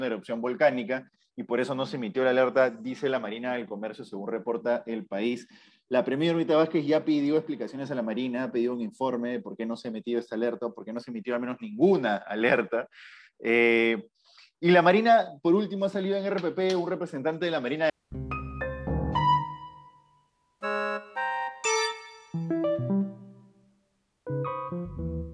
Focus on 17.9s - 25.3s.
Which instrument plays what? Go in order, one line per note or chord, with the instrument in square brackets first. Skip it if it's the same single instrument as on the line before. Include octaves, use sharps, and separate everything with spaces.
[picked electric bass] C#2 C3
[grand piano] D#6 D#7
C5 A6
[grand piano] D#1 G#1 [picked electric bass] C#2 C4
[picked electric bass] D3 [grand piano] A#5 [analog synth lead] B5
[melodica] G#3 C#5 E6
C5 G5 A#5
[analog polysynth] A4 D6 [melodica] A#5
[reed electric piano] E3
E4
D5
B2
G3
[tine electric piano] C#3 D#4 B4
C5 B5 C#6 D#6
F3
G1
D#2 E3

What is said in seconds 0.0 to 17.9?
una erupción volcánica, y por eso no se emitió la alerta, dice la Marina del Comercio, según reporta el país. La primera Unita Vázquez ya pidió explicaciones a la Marina, ha pedido un informe de por qué no se emitió esta alerta, por qué no se emitió al menos ninguna alerta. Eh, y la Marina, por último, ha salido en RPP un representante de la Marina a